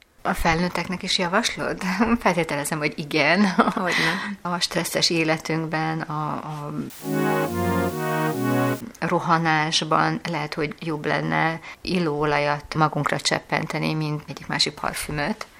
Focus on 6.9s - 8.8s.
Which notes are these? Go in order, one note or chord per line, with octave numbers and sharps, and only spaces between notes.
D#3 G#3 C#4 F#4
F#2 F3 A#3 F4
D#3 A#3 D#4 F#4
B2 G#3 C#4 F#4